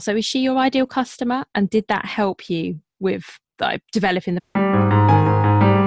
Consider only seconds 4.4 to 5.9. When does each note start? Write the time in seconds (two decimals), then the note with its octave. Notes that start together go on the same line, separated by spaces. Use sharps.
4.55 G3
4.73 G#2
4.91 G#2
5.09 D#3 G#5
5.26 G#2
5.44 G#2
5.61 G3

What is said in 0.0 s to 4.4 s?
So is she your ideal customer, and did that help you with like developing the